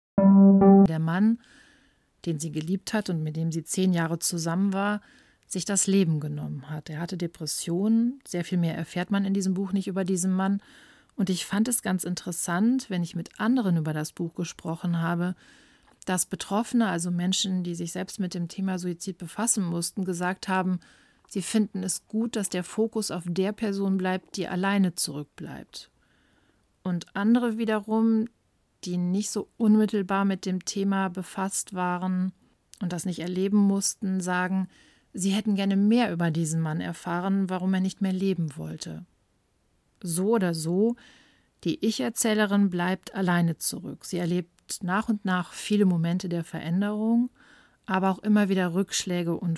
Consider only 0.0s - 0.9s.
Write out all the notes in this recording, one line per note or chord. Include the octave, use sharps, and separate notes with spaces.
G3
G3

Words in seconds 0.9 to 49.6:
der Mann, den sie geliebt hat und mit dem sie zehn Jahre zusammen war, sich das Leben genommen hat. Er hatte Depressionen, sehr viel mehr erfährt man in diesem Buch nicht über diesen Mann. Und ich fand es ganz interessant, wenn ich mit anderen über das Buch gesprochen habe, dass Betroffene, also Menschen, die sich selbst mit dem Thema Suizid befassen mussten, gesagt haben, sie finden es gut, dass der Fokus auf der Person bleibt, die alleine zurückbleibt. Und andere wiederum, die nicht so unmittelbar mit dem Thema befasst waren und das nicht erleben mussten, sagen, sie hätten gerne mehr über diesen Mann erfahren, warum er nicht mehr leben wollte. So oder so, die Ich-Erzählerin bleibt alleine zurück. Sie erlebt nach und nach viele Momente der Veränderung, aber auch immer wieder Rückschläge und